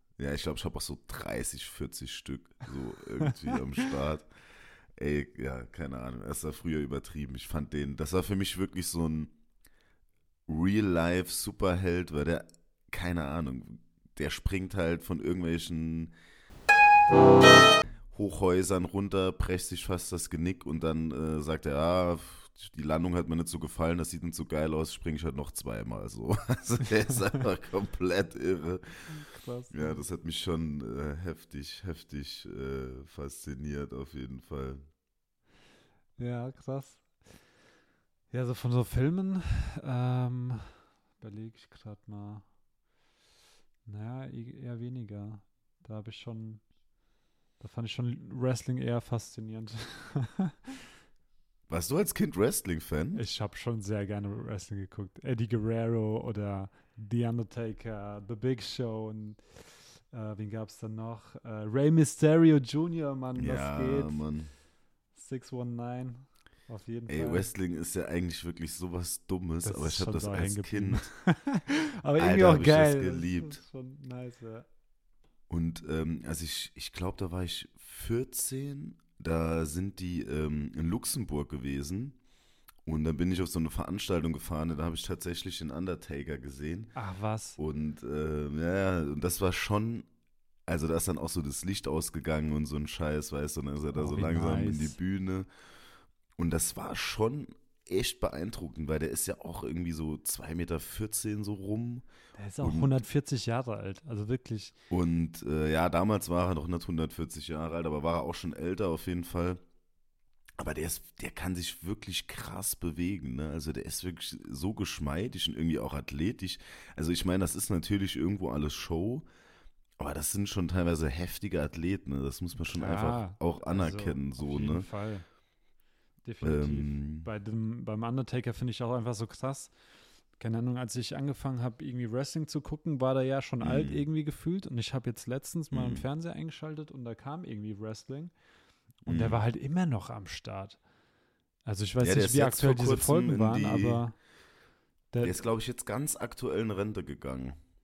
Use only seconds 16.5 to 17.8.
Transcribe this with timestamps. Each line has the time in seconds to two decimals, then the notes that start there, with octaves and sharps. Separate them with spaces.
16.69 G#5
17.10 G2 C3 E3
17.43 A3 D#5